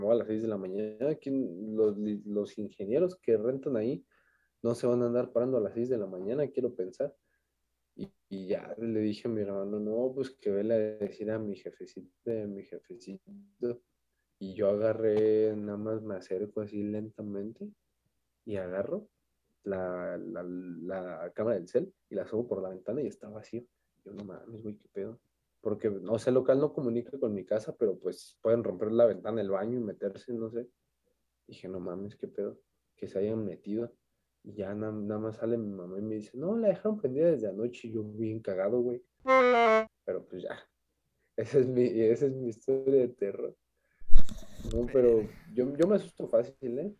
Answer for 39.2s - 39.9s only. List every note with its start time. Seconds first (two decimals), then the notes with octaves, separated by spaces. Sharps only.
39.28 C4
39.40 B3
39.53 A#3
39.66 A3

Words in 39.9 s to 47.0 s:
Pero pues ya. Esa es mi, esa es mi historia de terror. No, pero yo, yo me asusto fácil, ¿eh?